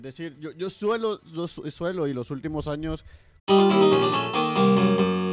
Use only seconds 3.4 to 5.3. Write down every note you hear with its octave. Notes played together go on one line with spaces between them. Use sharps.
G3 D#4
F4
D#2 E4
D#4
A#1 C#4
D4
A3 C#4
D#3 A#3
C2 A#3
F#2
F#2